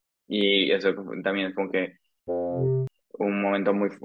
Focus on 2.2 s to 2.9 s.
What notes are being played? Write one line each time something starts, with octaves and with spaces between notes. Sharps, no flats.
F2
C3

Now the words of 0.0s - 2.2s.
Y eso también es como que